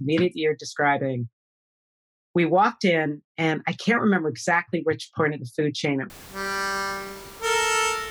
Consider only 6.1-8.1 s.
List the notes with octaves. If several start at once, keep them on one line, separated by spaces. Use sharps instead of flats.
G3
A4 A#4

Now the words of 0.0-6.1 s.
meeting that you're describing, we walked in and I can't remember exactly which point of the food chain it